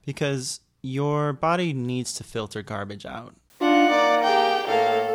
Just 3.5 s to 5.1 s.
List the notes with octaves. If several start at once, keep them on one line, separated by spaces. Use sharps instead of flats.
D4 D#4 F4 F#5
A#3 D5
G4 G#4 G5
A2 A#3 A4 F5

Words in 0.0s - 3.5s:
because your body needs to filter garbage out.